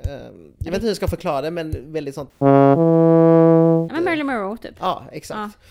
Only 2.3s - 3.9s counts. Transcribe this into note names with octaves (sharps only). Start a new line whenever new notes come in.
C#3
E3